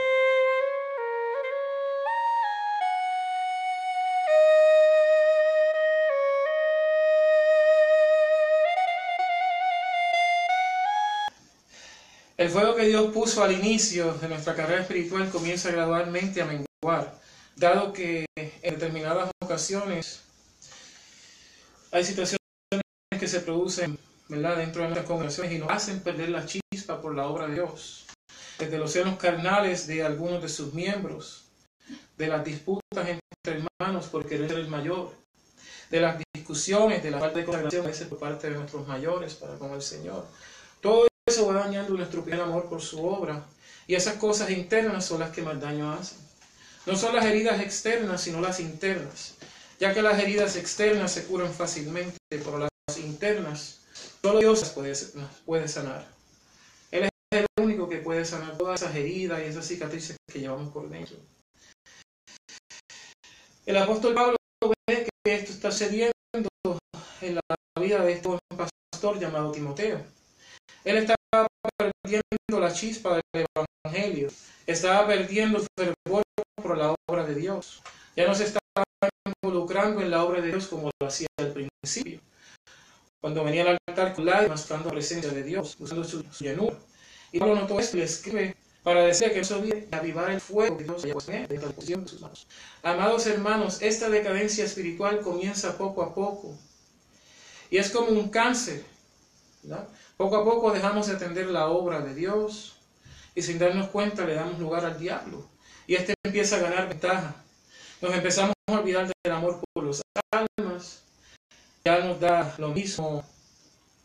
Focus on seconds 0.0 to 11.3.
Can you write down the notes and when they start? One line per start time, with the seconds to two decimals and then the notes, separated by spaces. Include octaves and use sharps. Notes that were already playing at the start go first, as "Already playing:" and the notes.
Already playing: C5
0.61 C#5
0.98 A#4
1.35 C#5
1.43 C5
1.51 C#5
2.08 A#5
2.44 G#5
2.81 F#5
4.27 D#5
5.74 D#5
6.10 C#5
6.46 D#5
8.66 F5
8.76 F#5
8.87 F5
8.98 F#5
9.08 F5
9.19 F#5
9.29 F5
9.41 F#5
9.51 F5
9.61 F#5
9.71 F5
9.83 F#5
9.93 F5
10.13 F5
10.49 F#5
10.86 G#5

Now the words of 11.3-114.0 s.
El fuego que Dios puso al inicio de nuestra carrera espiritual comienza gradualmente a menguar, dado que en determinadas ocasiones hay situaciones que se producen dentro de nuestras congregaciones y nos hacen perder la chispa por la obra de Dios. Desde los senos carnales de algunos de sus miembros, de las disputas entre hermanos por querer ser el mayor, de las discusiones, de la falta de consagración a por parte de nuestros mayores para con el Señor. Todo eso va dañando nuestro primer amor por su obra. Y esas cosas internas son las que más daño hacen. No son las heridas externas, sino las internas. Ya que las heridas externas se curan fácilmente, pero las internas, solo Dios las puede, sanar. Él es el único que puede sanar todas esas heridas y esas cicatrices que llevamos por dentro. El apóstol Pablo ve que esto está sucediendo en la vida de este pastor llamado Timoteo. Él estaba perdiendo la chispa del Evangelio, estaba perdiendo el fervor de Dios. Ya no se estaba involucrando en la obra de Dios como lo hacía al principio. Cuando venía al altar con lágrimas, buscando presencia de Dios, buscando su, llenura. Y Pablo notó esto le escribe para decir que no se olvide avivar el fuego que Dios él, de la de sus manos. Amados hermanos, esta decadencia espiritual comienza poco a poco. Y es como un cáncer. Poco a poco dejamos de atender la obra de Dios y sin darnos cuenta le damos lugar al diablo. Y este empieza a ganar ventaja. Nos empezamos a olvidar del amor por los almas. Ya nos da lo mismo